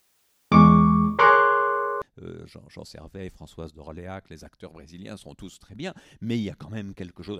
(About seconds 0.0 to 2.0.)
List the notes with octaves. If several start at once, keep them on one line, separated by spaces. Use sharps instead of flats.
E2 G#3 C#6 D6
G#4 A#4 C#5 C6 D6 F#6